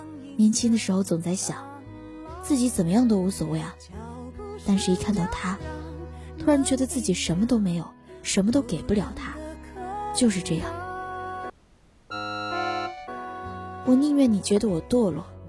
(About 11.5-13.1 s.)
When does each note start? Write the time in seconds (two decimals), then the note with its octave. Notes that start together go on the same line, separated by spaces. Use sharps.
12.11 G#2 E6 F6
12.51 F4 D5 F#5